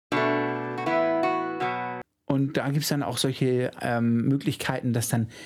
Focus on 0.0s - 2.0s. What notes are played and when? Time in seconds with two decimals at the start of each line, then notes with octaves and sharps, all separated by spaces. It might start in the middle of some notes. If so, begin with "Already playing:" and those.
0.12 B2 A3 D4
0.78 F#4
0.86 A2 E3 B3 E4
1.23 F#4
1.60 B2 F#3 B3